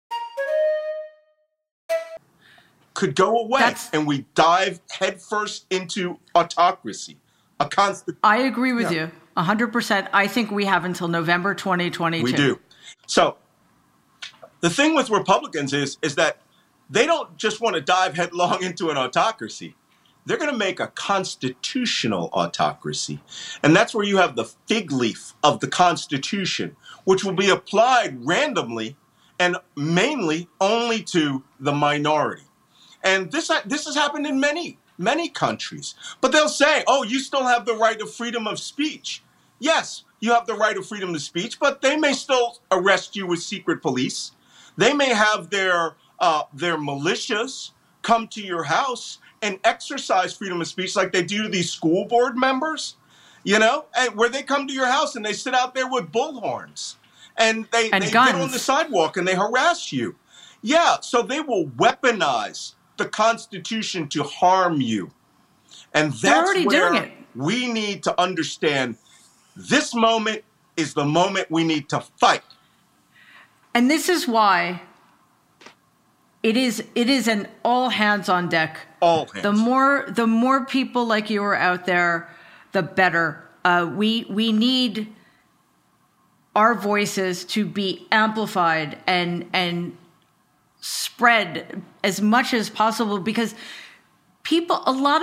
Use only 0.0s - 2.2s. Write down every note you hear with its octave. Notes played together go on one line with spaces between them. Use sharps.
A#5
C#5
D#5
E5